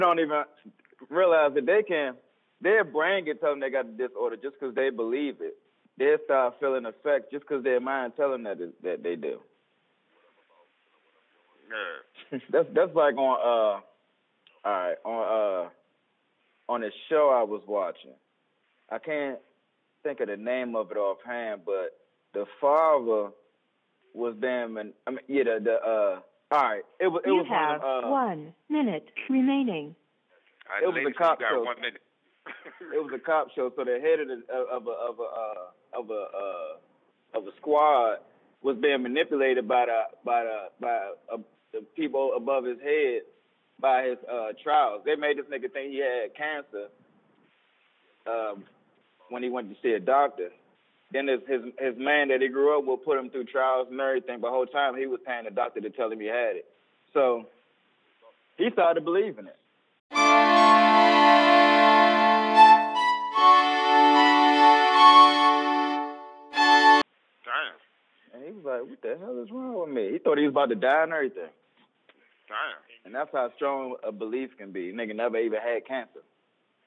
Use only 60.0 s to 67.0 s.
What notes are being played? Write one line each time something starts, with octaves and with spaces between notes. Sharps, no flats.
A3 D4 F4 A4 D6
C#6
B5
A5
B5
D4 F#4 A4 C#6
B5
A5
C#6
D4 F#4 A4 A5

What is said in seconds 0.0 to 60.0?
don't even realize that they can, their brain can tell them they got the disorder just because they believe it. They'll start feeling effects just because their mind tell them that, it, that they do. Yeah. that's that's like on uh all right on uh on a show I was watching. I can't think of the name of it offhand, but the father was damn and I mean yeah the the uh all right it was it You was one have of, uh, one minute remaining. All right, It was a cop show. one minute. it was a cop show, so the head of the of a of a uh, of a uh, of a squad was being manipulated by the by the by uh, the people above his head by his uh, trials. They made this nigga think he had cancer um, when he went to see a doctor. Then his his his man that he grew up with put him through trials and everything, but the whole time he was paying the doctor to tell him he had it. So he started believing it.